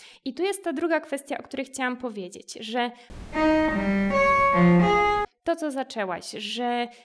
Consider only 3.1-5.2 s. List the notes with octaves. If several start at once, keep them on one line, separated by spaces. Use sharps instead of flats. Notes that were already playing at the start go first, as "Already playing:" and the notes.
D#4
G3
C#5
F3
G#4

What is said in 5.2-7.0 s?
to, co zaczęłaś, że